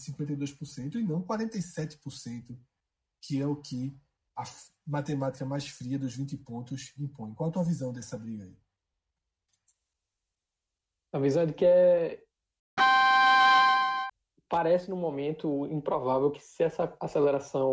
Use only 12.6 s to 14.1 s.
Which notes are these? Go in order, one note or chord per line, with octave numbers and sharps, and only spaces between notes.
G5 C6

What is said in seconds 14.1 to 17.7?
parece no momento improvável que se essa aceleração